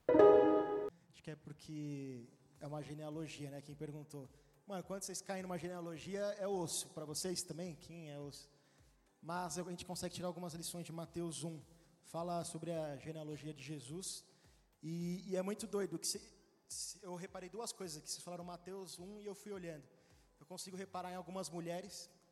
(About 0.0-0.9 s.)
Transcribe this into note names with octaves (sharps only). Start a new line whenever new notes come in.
B4
D#4
G#4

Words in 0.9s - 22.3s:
Acho que é porque é uma genealogia, né? Quem perguntou. Mano, quando vocês caem numa genealogia, é osso. Para vocês também? Quem é osso? Mas a gente consegue tirar algumas lições de Mateus 1. Fala sobre a genealogia de Jesus. E, e é muito doido. que se, se, Eu reparei duas coisas que vocês falaram Mateus 1 e eu fui olhando. Eu consigo reparar em algumas mulheres,